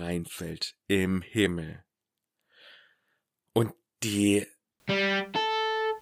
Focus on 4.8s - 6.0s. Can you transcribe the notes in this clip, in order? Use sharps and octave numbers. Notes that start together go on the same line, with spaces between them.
G3
A4